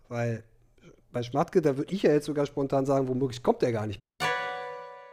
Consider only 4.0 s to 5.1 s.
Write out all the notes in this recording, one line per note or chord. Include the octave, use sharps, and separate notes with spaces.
B4 C#5 D5 F#5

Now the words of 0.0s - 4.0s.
weil bei Schmatke, da würde ich ja jetzt sogar spontan sagen, womöglich kommt er gar nicht